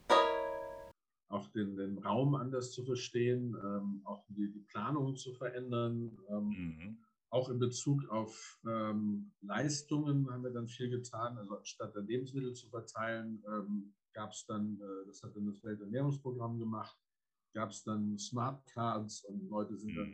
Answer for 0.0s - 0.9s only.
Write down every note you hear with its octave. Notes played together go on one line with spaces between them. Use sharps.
E4 A#4 C#5 D#5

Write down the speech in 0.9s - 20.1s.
auch den, den, Raum anders zu verstehen, ähm, auch die, die, Planung zu verändern. Ähm, mhm. Auch in Bezug auf ähm, Leistungen haben wir dann viel getan. Also anstatt der Lebensmittel zu verteilen, ähm, gab es dann, äh, das hat dann das Welternährungsprogramm gemacht, gab es dann Smart Cards und Leute sind dann mhm.